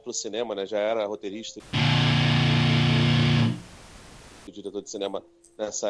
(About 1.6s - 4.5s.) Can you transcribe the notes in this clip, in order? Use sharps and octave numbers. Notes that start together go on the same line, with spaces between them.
A#2 D3